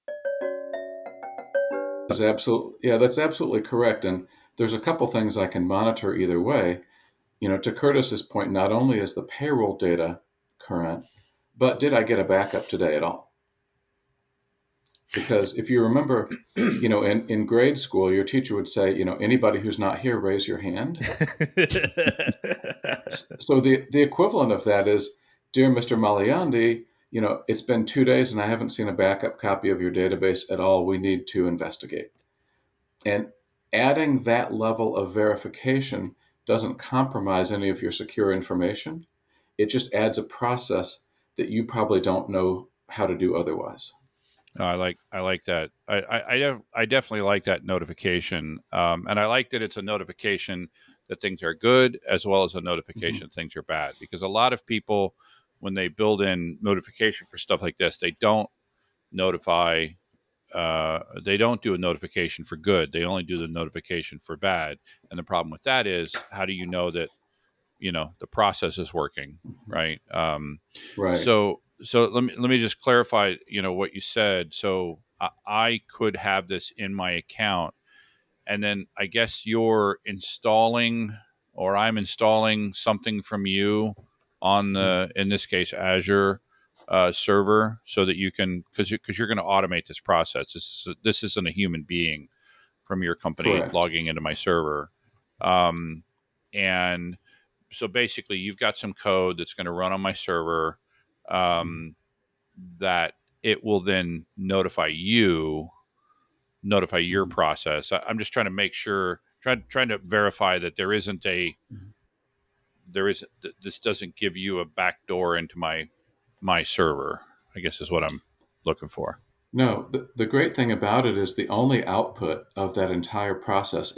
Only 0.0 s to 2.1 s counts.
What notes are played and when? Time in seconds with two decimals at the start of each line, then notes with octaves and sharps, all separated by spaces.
0.08 D5
0.25 C#5
0.41 C#4 F#4 C#5 D5
0.73 E5
1.06 F#5
1.23 G5
1.38 F#5
1.55 C#5
1.71 D4 G4 B4